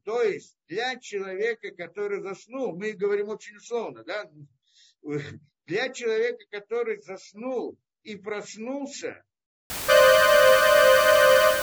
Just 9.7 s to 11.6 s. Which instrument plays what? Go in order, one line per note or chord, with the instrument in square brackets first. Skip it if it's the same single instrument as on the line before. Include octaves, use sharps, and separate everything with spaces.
[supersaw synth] C5 D5 D#5 F#6 G6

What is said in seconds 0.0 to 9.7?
То есть для человека, который заснул, мы говорим очень условно, да, для человека, который заснул и проснулся,